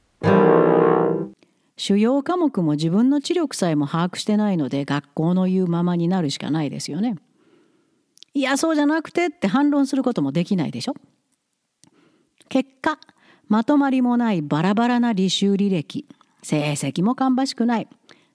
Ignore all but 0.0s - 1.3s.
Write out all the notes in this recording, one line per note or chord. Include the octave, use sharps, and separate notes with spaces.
B1 E3 F3 G3 A#4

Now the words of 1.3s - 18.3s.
主要科目も自分の知力さえも把握してないので学校の言うままになるしかないですよね。いや、そうじゃなくてって反論することもできないでしょ。結果、まとまりもないバラバラな履修履歴、成績も芳しくない。